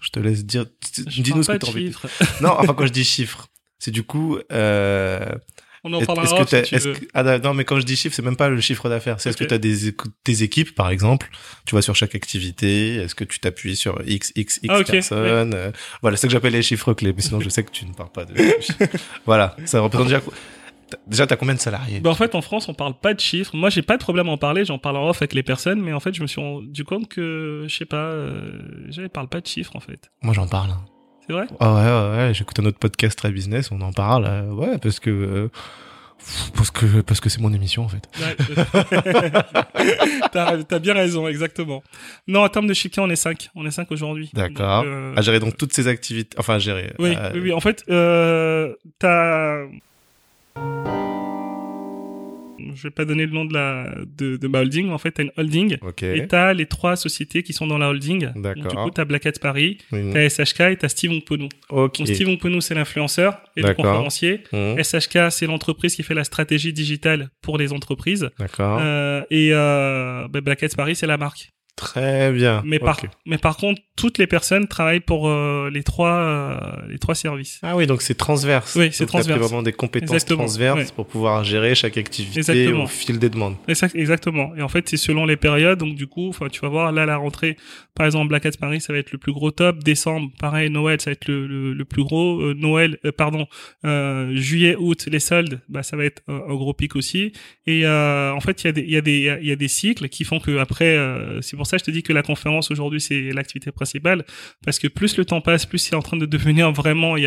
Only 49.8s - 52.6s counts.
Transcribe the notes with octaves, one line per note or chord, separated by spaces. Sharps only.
C#3 A#4
G3 B3 D4 D#4 G4 B5